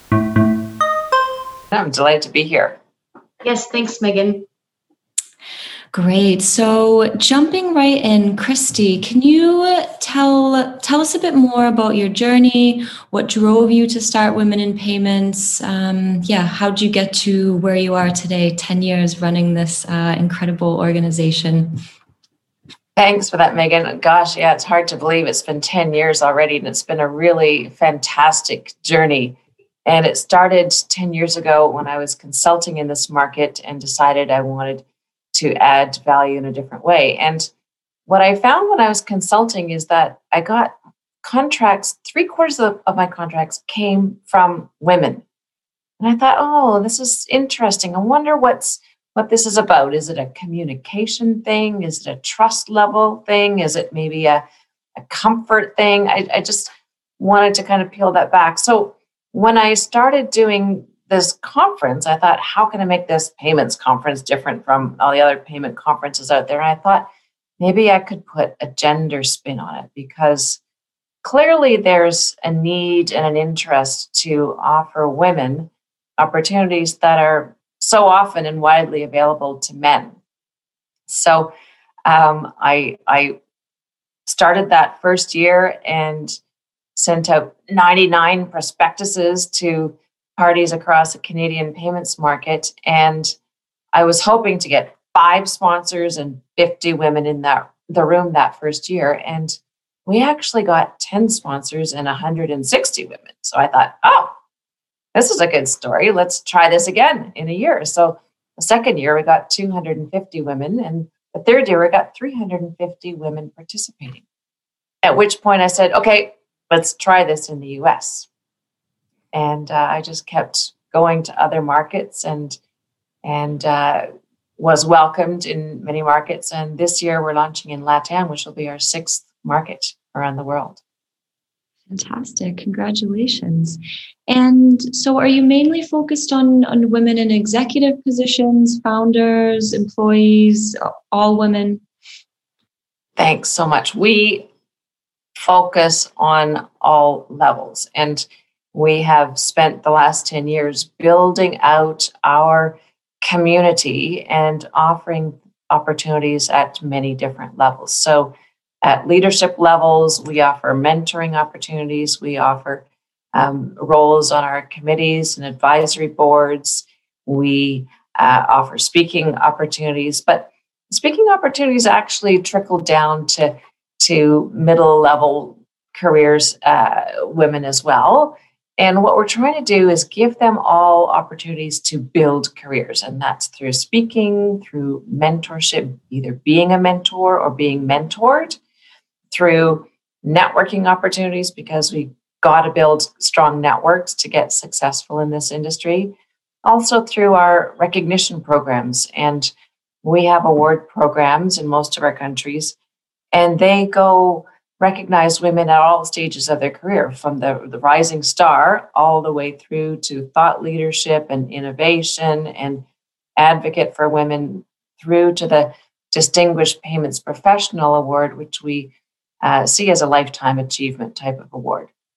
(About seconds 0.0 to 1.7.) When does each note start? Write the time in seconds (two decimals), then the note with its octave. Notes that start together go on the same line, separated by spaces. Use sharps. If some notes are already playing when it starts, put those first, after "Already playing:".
0.12 A2
0.36 A2
0.81 D#5
1.12 C5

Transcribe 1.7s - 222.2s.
I'm delighted to be here. Yes, thanks, Megan. Great. So jumping right in, Kristy, can you tell tell us a bit more about your journey? What drove you to start Women in Payments? Um, yeah, how did you get to where you are today? Ten years running this uh, incredible organization. Thanks for that, Megan. Gosh, yeah, it's hard to believe it's been 10 years already, and it's been a really fantastic journey. And it started 10 years ago when I was consulting in this market and decided I wanted to add value in a different way. And what I found when I was consulting is that I got contracts, three quarters of, of my contracts came from women. And I thought, oh, this is interesting. I wonder what's what this is about. Is it a communication thing? Is it a trust level thing? Is it maybe a, a comfort thing? I, I just wanted to kind of peel that back. So when I started doing this conference, I thought, how can I make this payments conference different from all the other payment conferences out there? And I thought maybe I could put a gender spin on it because clearly there's a need and an interest to offer women opportunities that are so often and widely available to men. So um, I, I started that first year and sent out 99 prospectuses to parties across the Canadian payments market. And I was hoping to get five sponsors and 50 women in that the room that first year. And we actually got 10 sponsors and 160 women. So I thought, oh, this is a good story. Let's try this again in a year. So the second year, we got 250 women. And the third year, we got 350 women participating. At which point I said, okay, let's try this in the US and uh, I just kept going to other markets and and uh, was welcomed in many markets. And this year we're launching in LATAM, which will be our sixth market around the world. Fantastic. Congratulations. And so are you mainly focused on, on women in executive positions, founders, employees, all women? Thanks so much. We focus on all levels. And we have spent the last 10 years building out our community and offering opportunities at many different levels. So, at leadership levels, we offer mentoring opportunities, we offer um, roles on our committees and advisory boards, we uh, offer speaking opportunities, but speaking opportunities actually trickle down to, to middle level careers, uh, women as well. And what we're trying to do is give them all opportunities to build careers. And that's through speaking, through mentorship, either being a mentor or being mentored, through networking opportunities, because we got to build strong networks to get successful in this industry. Also through our recognition programs. And we have award programs in most of our countries, and they go recognize women at all stages of their career, from the, the rising star all the way through to thought leadership and innovation and advocate for women through to the Distinguished Payments Professional Award, which we uh, see as a lifetime achievement type of award.